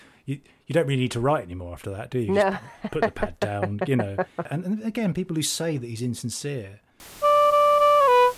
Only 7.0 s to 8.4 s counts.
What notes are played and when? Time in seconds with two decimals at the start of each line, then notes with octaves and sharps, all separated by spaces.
7.23 D5
7.52 D5
7.80 D5
8.01 C#5
8.08 B4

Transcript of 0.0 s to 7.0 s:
you, you don't really need to write anymore after that, do you? You No. just put the pad down, you know. And, and again, people who say that he's insincere,